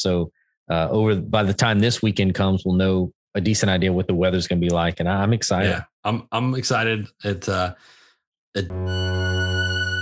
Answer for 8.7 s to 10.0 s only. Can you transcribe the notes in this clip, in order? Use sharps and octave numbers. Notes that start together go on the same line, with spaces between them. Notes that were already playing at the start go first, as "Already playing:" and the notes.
Already playing: F#2
F#6
F#6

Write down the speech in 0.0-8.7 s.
So uh, over by the time this weekend comes, we'll know a decent idea what the weather's going to be like, and I'm excited. Yeah, I'm I'm excited. It uh, it